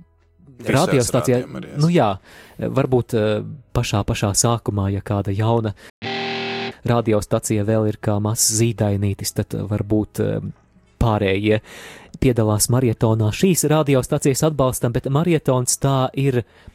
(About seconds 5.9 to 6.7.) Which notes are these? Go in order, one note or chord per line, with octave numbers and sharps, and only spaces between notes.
A#2 G4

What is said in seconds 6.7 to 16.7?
radiostacija vēl ir kā mazs zīdainītis, tad varbūt eh, pārējie piedalās marietonā šīs radiostacijas atbalstam, bet marietons tā ir